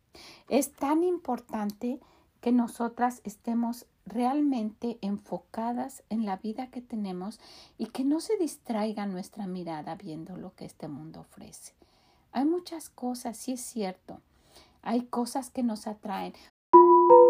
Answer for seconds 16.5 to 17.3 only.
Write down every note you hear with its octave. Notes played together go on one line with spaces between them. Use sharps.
F4 B5
B4 A#5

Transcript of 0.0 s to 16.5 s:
Es tan importante que nosotras estemos realmente enfocadas en la vida que tenemos y que no se distraiga nuestra mirada viendo lo que este mundo ofrece. Hay muchas cosas, sí es cierto. Hay cosas que nos atraen.